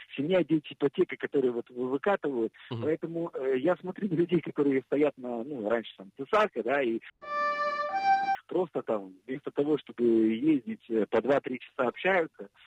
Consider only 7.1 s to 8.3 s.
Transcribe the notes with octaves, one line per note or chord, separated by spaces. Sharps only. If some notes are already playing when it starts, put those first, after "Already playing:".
D5
G5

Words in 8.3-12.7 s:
просто там вместо того, чтобы ездить э, по 2-3 часа общаются,